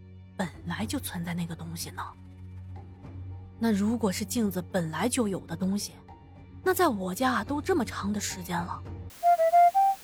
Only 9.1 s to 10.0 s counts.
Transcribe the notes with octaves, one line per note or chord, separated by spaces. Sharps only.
F5
E5
F5
G5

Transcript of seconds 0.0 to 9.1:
本来就存在那个东西呢？那如果是镜子本来就有的东西，那在我家都这么长的时间了，